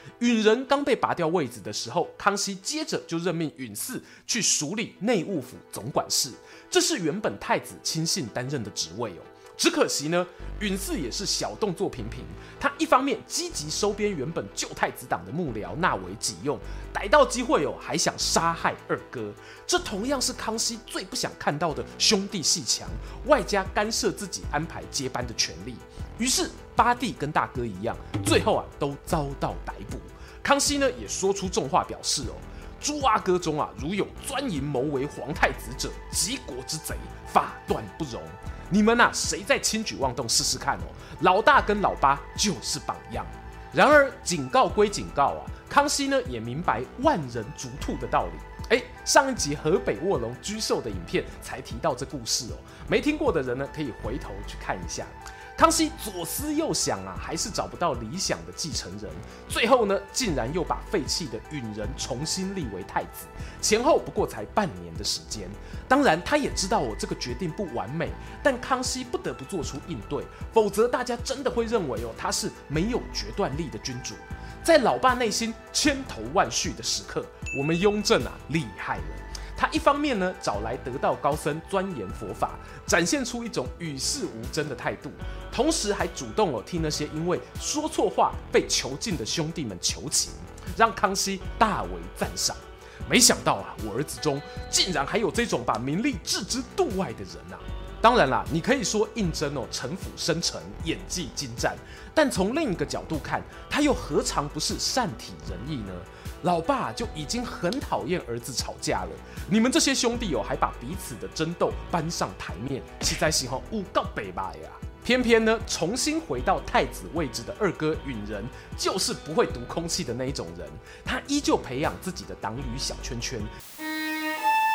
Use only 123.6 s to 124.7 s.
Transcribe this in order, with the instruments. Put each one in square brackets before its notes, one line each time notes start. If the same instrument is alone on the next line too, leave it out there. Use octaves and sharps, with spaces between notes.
[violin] D#4
A5